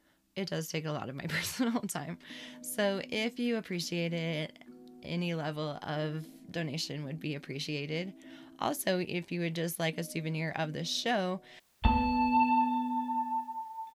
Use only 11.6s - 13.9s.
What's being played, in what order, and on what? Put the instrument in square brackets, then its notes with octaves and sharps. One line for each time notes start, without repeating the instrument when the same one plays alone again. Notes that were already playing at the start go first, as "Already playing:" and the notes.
[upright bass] B3 [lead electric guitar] A5